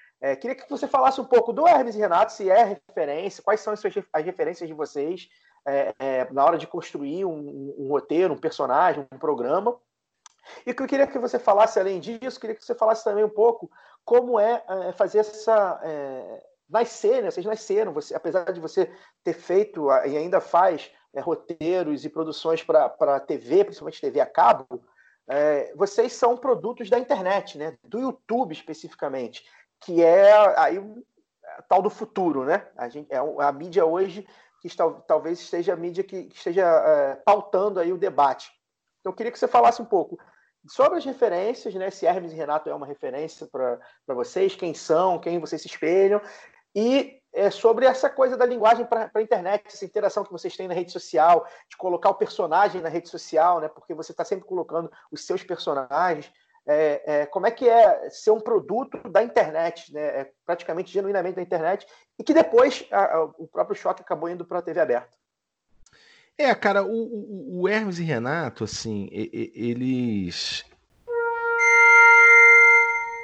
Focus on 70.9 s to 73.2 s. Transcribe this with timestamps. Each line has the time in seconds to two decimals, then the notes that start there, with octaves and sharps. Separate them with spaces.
71.09 A#4
71.58 C7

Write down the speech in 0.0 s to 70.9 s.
É, queria que você falasse um pouco do Hermes e Renato, se é referência, quais são as, suas, as referências de vocês é, é, na hora de construir um, um roteiro, um personagem, um programa. E que eu queria que você falasse, além disso, queria que você falasse também um pouco como é, é fazer essa. É, nascer, né? Vocês nasceram, você, apesar de você ter feito e ainda faz é, roteiros e produções para TV, principalmente TV a cabo, é, vocês são produtos da internet, né? Do YouTube especificamente, que é aí tal do futuro, né? A, gente, é a mídia hoje que está, talvez esteja a mídia que esteja é, pautando aí o debate. Então, eu queria que você falasse um pouco sobre as referências, né? Se Hermes e Renato é uma referência para vocês, quem são, quem vocês se espelham, e é, sobre essa coisa da linguagem para a internet, essa interação que vocês têm na rede social, de colocar o personagem na rede social, né? Porque você está sempre colocando os seus personagens. É, é, como é que é ser um produto da internet, né? É praticamente genuinamente da internet, e que depois a, a, o próprio choque acabou indo para a TV aberta. É, cara, o, o, o Hermes e Renato, assim, eles.